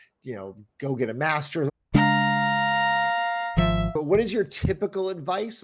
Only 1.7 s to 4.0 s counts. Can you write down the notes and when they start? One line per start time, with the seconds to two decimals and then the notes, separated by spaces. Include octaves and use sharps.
1.94 C#3 G#3 D4 F5 A#5
3.57 G#1 D#3 F3 E5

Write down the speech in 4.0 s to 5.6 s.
What is your typical advice?